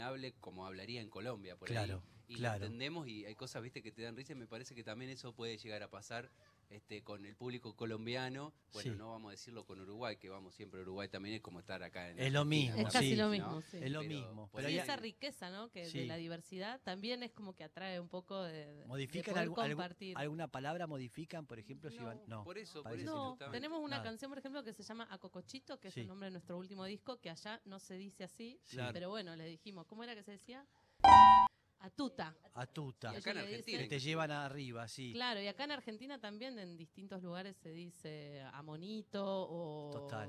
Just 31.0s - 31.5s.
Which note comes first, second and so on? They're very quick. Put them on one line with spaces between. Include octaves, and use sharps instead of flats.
G5 B5 A#5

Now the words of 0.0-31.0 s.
hable como hablaría en Colombia, por claro, Y claro. entendemos y hay cosas, viste, que te dan risa y me parece que también eso puede llegar a pasar este, con el público colombiano, bueno, no vamos a decirlo con Uruguay, que vamos siempre a Uruguay también es como estar acá en Es lo mismo, es casi lo mismo, Es lo mismo. Pero y esa riqueza, ¿no? Que de la diversidad también es como que atrae un poco de, ¿Modifican compartir. alguna palabra modifican, por ejemplo, si van no, por eso, por eso tenemos una canción, por ejemplo, que se llama Acocochito, que es el nombre de nuestro último disco, que allá no se dice así, pero bueno, le dijimos, ¿cómo era que se decía?